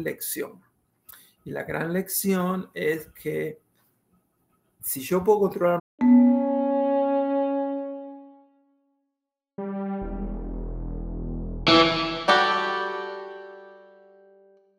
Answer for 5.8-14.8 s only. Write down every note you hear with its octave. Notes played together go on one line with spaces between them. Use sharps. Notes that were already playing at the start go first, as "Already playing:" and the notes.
B3 C#4
G3
E1
A#2 E3
G3 F#4 G4 A4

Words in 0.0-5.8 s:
lección. Y la gran lección es que si yo puedo controlar